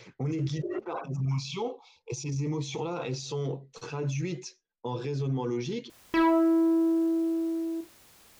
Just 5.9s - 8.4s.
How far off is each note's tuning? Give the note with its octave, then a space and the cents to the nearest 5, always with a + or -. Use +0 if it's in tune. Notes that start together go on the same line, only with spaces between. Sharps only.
E4 -5